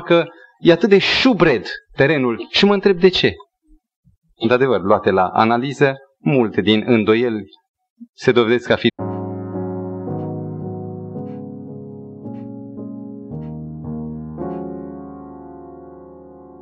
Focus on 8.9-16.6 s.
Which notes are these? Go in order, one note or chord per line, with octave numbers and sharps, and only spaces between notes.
G#2 F#3 C#4
G#2 F#3 C#4
G#2 D#3 F#3 B3
G#2 D#3 F#3 B3
C#3 G#3 B3
C#3 G#3 B3
A#2 G#3 C#4 G#4
A#2 G#3 C#4 G#4
D#2 D#3 A#3
D#2 D#3 A#3
F3 G#3 C#4 F#4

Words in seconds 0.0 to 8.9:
că e atât de șubred terenul și mă întreb de ce. Într-adevăr, luate la analiză, multe din îndoieli se dovedesc a fi